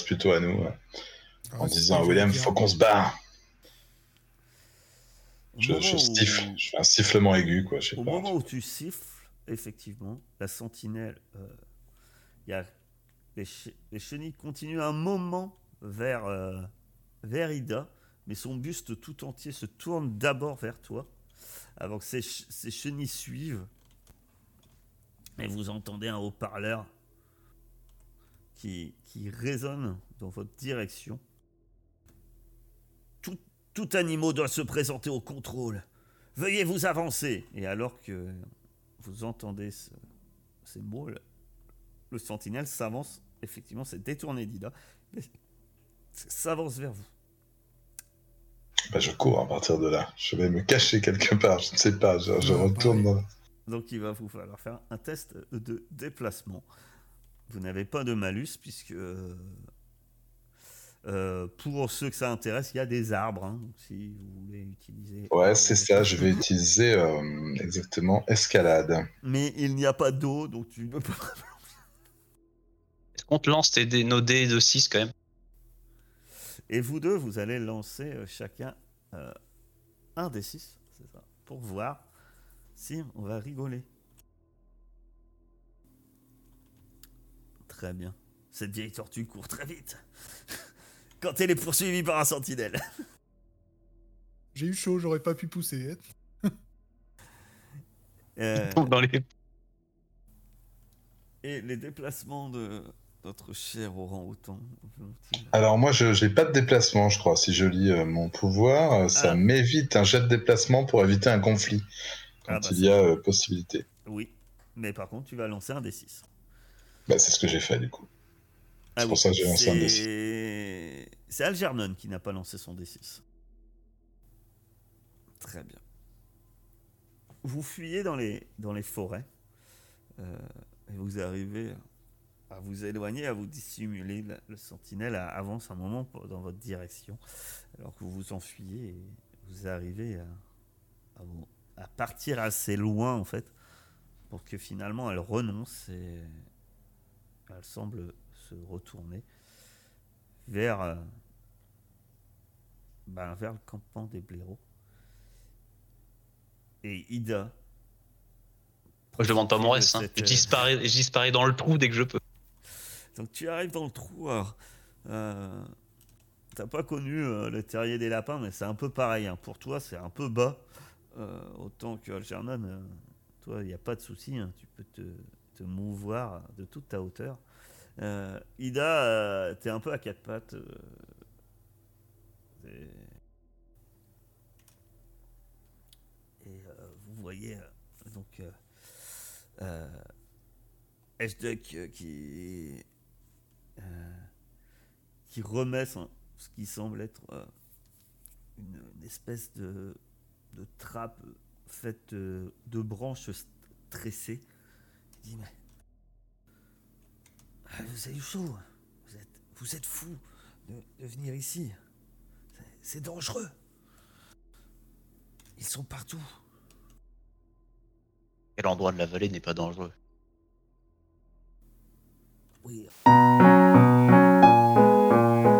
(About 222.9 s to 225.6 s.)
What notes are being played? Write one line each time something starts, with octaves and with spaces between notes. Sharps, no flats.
B2 A#5
F#3 C#4
B2
F#3 C#4
A#2 G#5
G#3 B3
A#2
G#3 B3